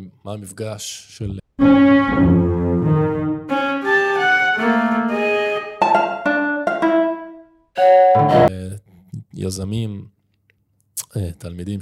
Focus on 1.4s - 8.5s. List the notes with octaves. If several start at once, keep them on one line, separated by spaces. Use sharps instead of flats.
C#4
F2
D#3
C#4
G4 A5
F#5
A3 A#3
G#4 D#5
A5
F5
D4
F5
E4
C#5 F#5
A2 D3
D#1 C#2 D#5